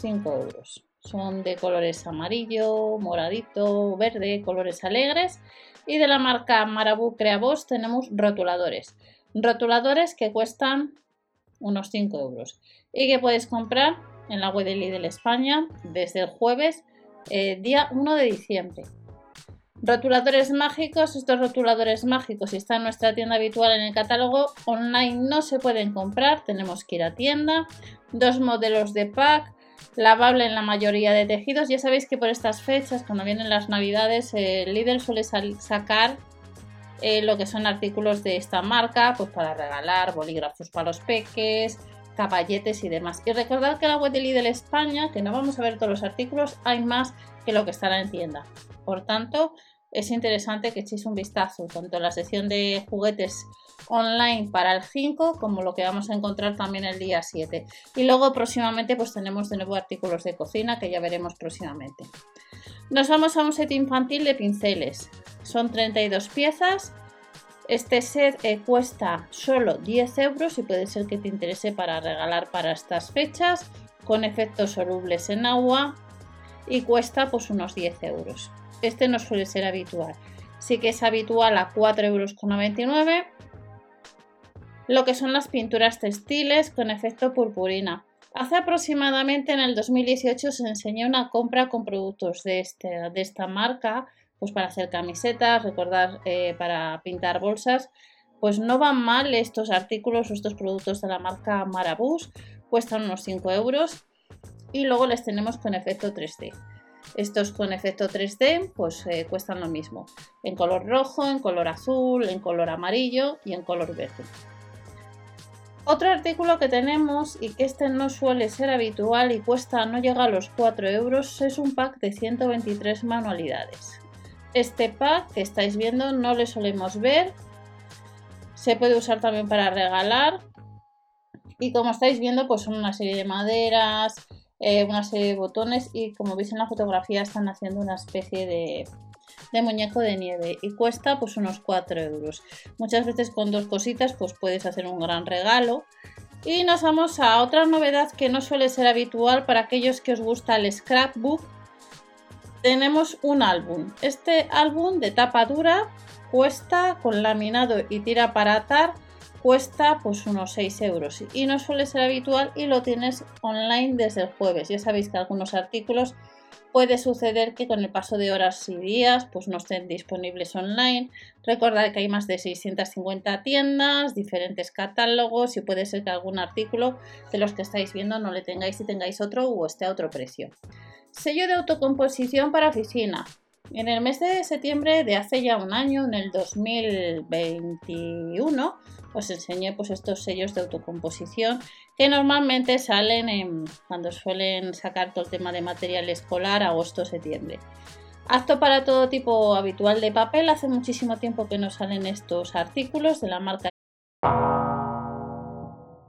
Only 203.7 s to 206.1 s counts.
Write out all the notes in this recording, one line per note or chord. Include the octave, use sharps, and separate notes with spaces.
E2 A#2 C#3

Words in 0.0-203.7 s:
5 euros. Son de colores amarillo, moradito, verde, colores alegres. Y de la marca Marabou Creavos tenemos rotuladores. Rotuladores que cuestan unos 5 euros y que puedes comprar en la web de Lidl España desde el jueves eh, día 1 de diciembre. Rotuladores mágicos, estos rotuladores mágicos, si están en nuestra tienda habitual en el catálogo, online no se pueden comprar, tenemos que ir a tienda. Dos modelos de pack, lavable en la mayoría de tejidos. Ya sabéis que por estas fechas, cuando vienen las navidades, el líder suele sacar eh, lo que son artículos de esta marca, pues para regalar, bolígrafos para los peques, caballetes y demás. Y recordad que la web de Lidl España, que no vamos a ver todos los artículos, hay más que lo que estará en tienda. Por tanto, es interesante que echéis un vistazo tanto en la sección de juguetes online para el 5 como lo que vamos a encontrar también el día 7. Y luego próximamente pues tenemos de nuevo artículos de cocina que ya veremos próximamente. Nos vamos a un set infantil de pinceles. Son 32 piezas este set eh, cuesta solo 10 euros y puede ser que te interese para regalar para estas fechas con efectos solubles en agua y cuesta pues unos 10 euros. Este no suele ser habitual. Sí que es habitual a 4,99 euros. Lo que son las pinturas textiles con efecto purpurina. Hace aproximadamente en el 2018 se enseñó una compra con productos de, este, de esta marca pues para hacer camisetas, recordar eh, para pintar bolsas, pues no van mal estos artículos o estos productos de la marca Marabus, cuestan unos 5 euros y luego les tenemos con efecto 3D. Estos con efecto 3D pues eh, cuestan lo mismo, en color rojo, en color azul, en color amarillo y en color verde. Otro artículo que tenemos y que este no suele ser habitual y cuesta no llega a los 4 euros es un pack de 123 manualidades. Este pack que estáis viendo no le solemos ver. Se puede usar también para regalar. Y como estáis viendo, pues son una serie de maderas, eh, una serie de botones y como veis en la fotografía están haciendo una especie de, de muñeco de nieve y cuesta pues unos 4 euros. Muchas veces con dos cositas pues puedes hacer un gran regalo. Y nos vamos a otra novedad que no suele ser habitual para aquellos que os gusta el scrapbook. Tenemos un álbum. Este álbum de tapa dura cuesta con laminado y tira para atar cuesta pues unos 6 euros y no suele ser habitual y lo tienes online desde el jueves. Ya sabéis que algunos artículos puede suceder que con el paso de horas y días pues no estén disponibles online. Recordad que hay más de 650 tiendas, diferentes catálogos y puede ser que algún artículo de los que estáis viendo no le tengáis y tengáis otro o esté a otro precio. Sello de autocomposición para oficina. En el mes de septiembre de hace ya un año, en el 2021, os enseñé pues estos sellos de autocomposición que normalmente salen en, cuando suelen sacar todo el tema de material escolar agosto-septiembre. Apto para todo tipo habitual de papel, hace muchísimo tiempo que no salen estos artículos de la marca